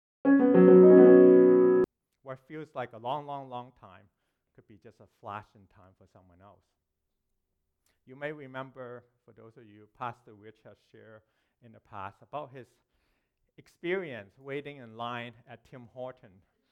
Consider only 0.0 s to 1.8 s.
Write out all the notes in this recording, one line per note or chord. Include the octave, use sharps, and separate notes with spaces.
C#4
B3
F#3
F#3
D#4
C#4
B3
C#4